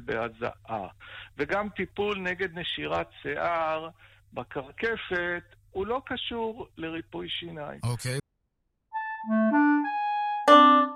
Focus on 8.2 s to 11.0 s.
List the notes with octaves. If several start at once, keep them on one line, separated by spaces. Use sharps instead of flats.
A5
A3
D4
G#5
C4 D4